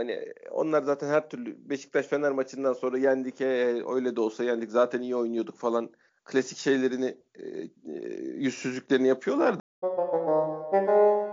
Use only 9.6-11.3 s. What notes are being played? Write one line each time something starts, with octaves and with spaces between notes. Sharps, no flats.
F#3
F3
E3
D#3
G3
G#3